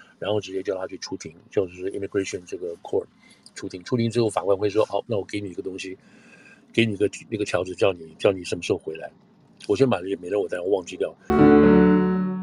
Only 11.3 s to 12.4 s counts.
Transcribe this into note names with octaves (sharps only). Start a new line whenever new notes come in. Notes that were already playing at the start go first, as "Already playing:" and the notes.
Already playing: D2 F#4
D3
F#3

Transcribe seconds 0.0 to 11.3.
然后直接叫他去出庭，就是 immigration 这个 court 出庭，出庭之后法官会说，好，那我给你一个东西，给你一个那个条子，叫你叫你什么时候回来。我先把这些没了，我再忘记掉。